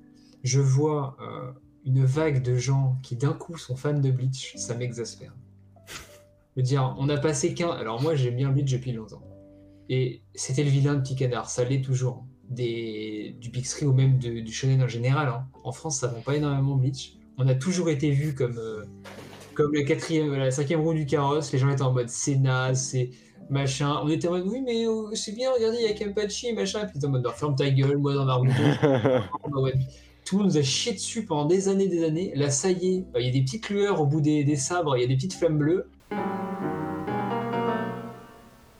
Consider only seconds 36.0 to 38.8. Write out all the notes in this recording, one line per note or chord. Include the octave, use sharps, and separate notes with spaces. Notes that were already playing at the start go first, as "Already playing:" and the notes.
G#3
A2 F#3 G3
F#2 D#3 F#3
B2 G3 G#3
G3
A#3
A#3
B2 F#3 A#3
A3